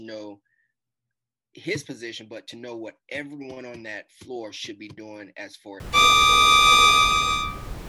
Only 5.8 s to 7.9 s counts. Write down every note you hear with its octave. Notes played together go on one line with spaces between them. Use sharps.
D6 D#6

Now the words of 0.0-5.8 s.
know his position, but to know what everyone on that floor should be doing as far